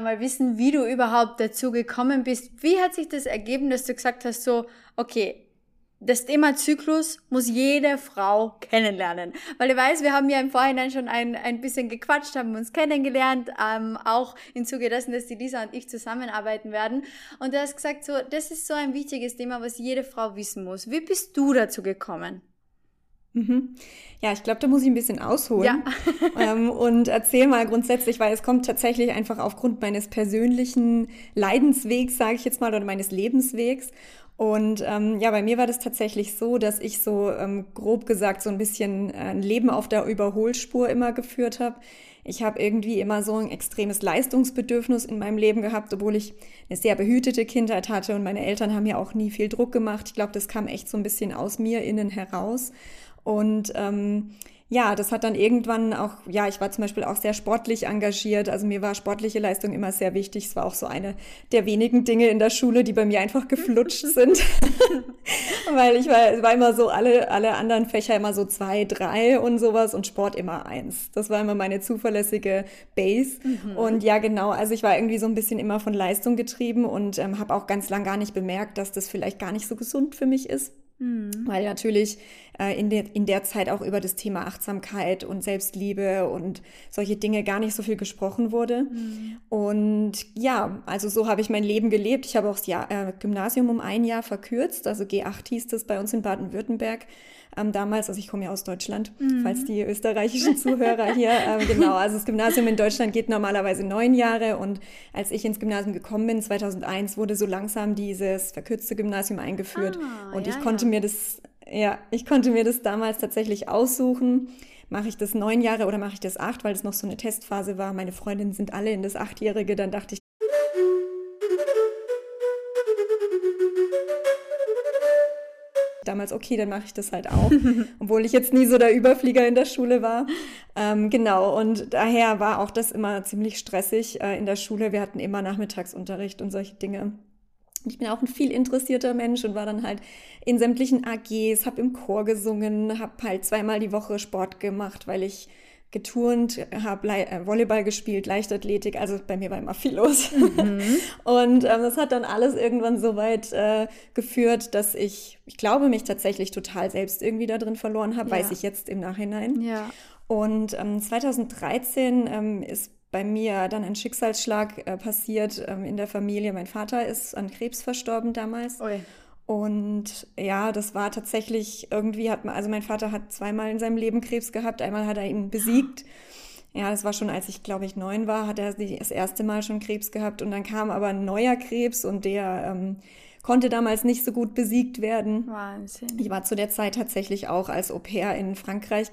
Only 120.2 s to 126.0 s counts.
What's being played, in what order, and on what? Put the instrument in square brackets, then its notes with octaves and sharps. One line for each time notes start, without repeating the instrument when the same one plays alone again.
[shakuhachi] A4
C#5
D5
F#4
G#4
F#4
D5
C#5
A4
B4
B4
B4
A4
G#4
A4
G#4
F#4
F#4
F#4
F#4
C#5
D5
C#5
D5
C#5
A4
B4
D5
C#5
D5
C#5